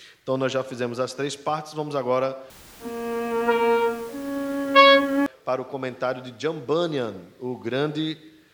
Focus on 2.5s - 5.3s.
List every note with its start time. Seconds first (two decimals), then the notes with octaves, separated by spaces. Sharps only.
2.84 A#3
3.48 A#4
4.12 C#4
4.75 C#5